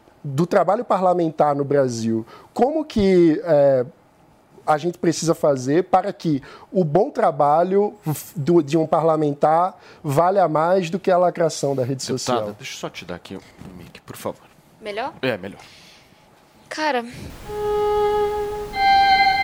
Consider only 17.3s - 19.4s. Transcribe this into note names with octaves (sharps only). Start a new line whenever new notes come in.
G#4
G5 C7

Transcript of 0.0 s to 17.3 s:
do trabalho parlamentar no Brasil? Como que é, a gente precisa fazer para que o bom trabalho do- de um parlamentar valha mais do que a lacração da rede social? Deputada, deixa eu só te dar aqui o mic, por favor. Melhor? É, melhor. Cara,